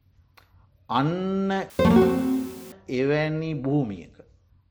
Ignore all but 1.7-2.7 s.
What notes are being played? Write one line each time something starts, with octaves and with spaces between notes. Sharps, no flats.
C5
A3
A#3
F#4
C4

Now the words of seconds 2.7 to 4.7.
එවැනි භූමියක